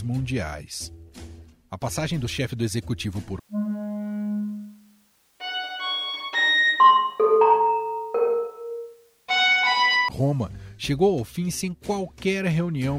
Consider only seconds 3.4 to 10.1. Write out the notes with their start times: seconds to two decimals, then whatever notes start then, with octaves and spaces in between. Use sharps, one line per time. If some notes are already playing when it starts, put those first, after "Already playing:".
3.52 G#3
5.41 F#5
5.80 C#6
6.33 A#6
6.80 C6
7.20 A4
7.41 A#5
8.14 A#4
9.29 F#5
9.65 B5